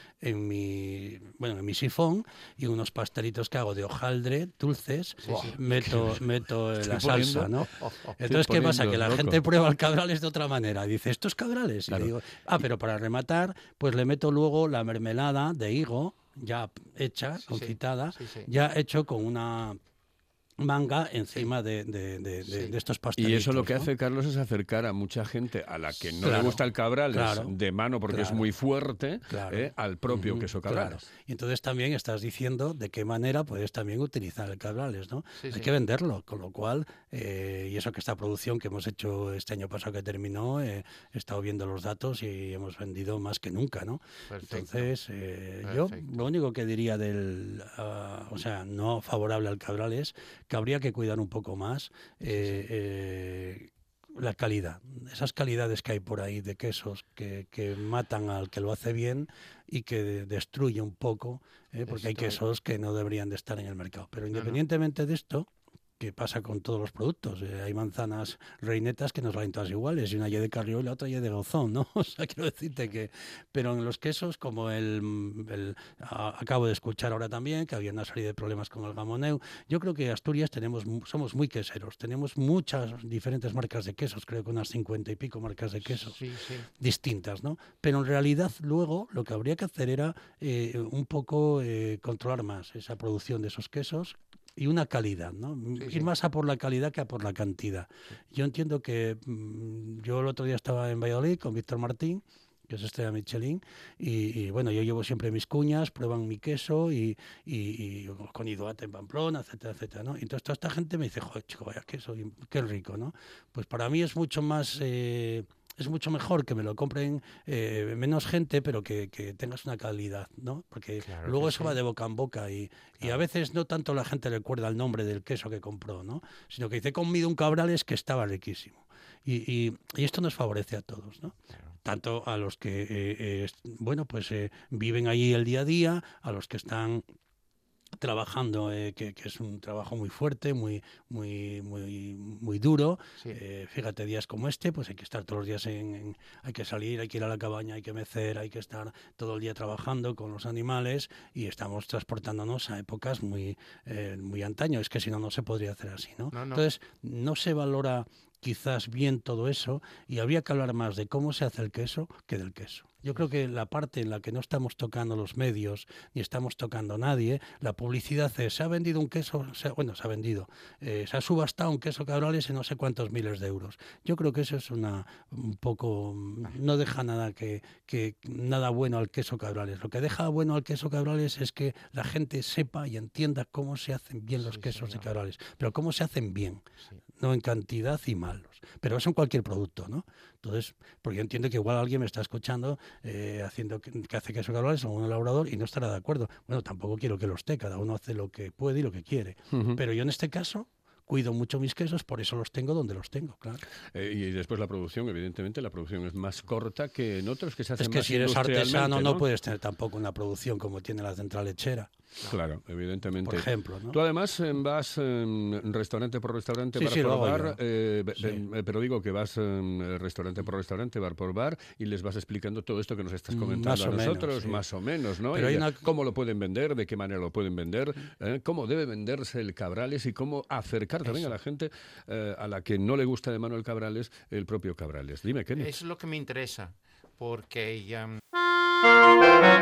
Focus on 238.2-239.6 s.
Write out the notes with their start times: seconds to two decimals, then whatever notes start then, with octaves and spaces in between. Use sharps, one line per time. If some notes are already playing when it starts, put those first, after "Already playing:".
238.35 F4
238.84 A#3 F5
239.02 F4 C6
239.21 E3 C5 G5
239.42 F#3 C#4 F#4